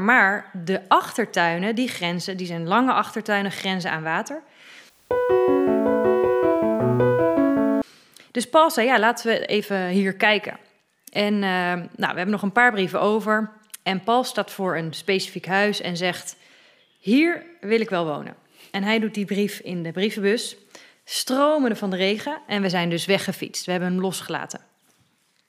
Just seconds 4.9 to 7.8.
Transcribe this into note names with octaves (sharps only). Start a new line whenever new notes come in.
B4
F#4
C#4
A3
B4
F#4
B4
E4
A3
B2
B4
E4
C#4
A3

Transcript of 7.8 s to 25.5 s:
Dus Paul zei, ja, laten we even hier kijken. En uh, nou, we hebben nog een paar brieven over. En Paul staat voor een specifiek huis en zegt: Hier wil ik wel wonen. En hij doet die brief in de brievenbus. Stromende van de regen. En we zijn dus weggefietst. We hebben hem losgelaten.